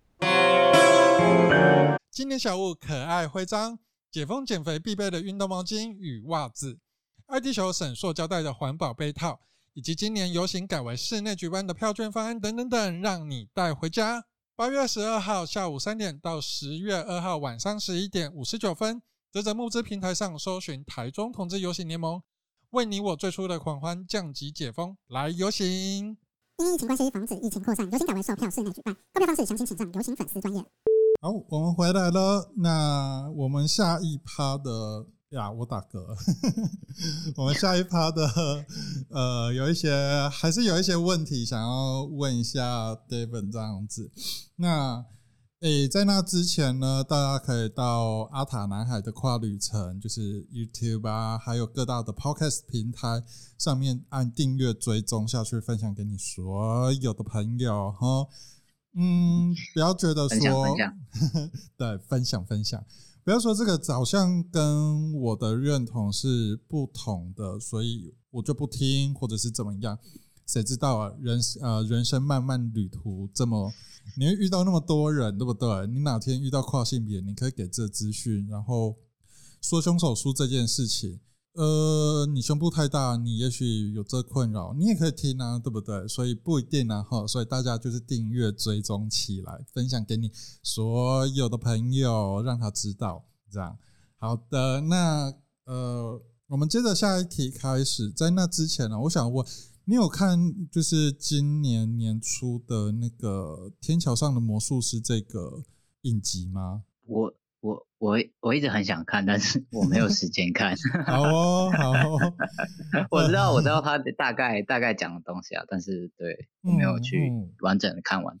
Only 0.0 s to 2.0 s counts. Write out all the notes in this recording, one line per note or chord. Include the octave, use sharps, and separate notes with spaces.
C3 F#3 F4 C#5
E4
A2 C3 F3 G#4
D3 A#3 C#4 F#4 D5 G6